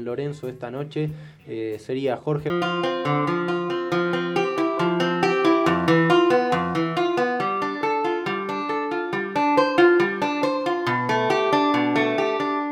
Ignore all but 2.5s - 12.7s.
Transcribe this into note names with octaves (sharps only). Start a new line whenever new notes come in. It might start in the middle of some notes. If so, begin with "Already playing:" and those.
Already playing: F3
F4
C4
D3
F3
F4
C4
F3
C4
G4
E4
F3
C4
G4
E4
F2
E3
F4
B3
F2
E3
F4
B3
G3
D4
A4
F4
G3
D4
A4
F4
G3
D4
C5
F4
G3
D4
C5
F4
B2
A3
G4
D4
B2
A3
G4
D4